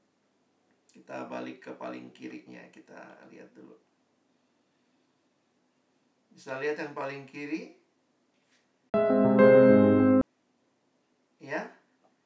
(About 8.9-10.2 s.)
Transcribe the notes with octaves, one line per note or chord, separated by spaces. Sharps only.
G#3 E5
C4
C3
G#3 C5
C4
G#2
C4
C4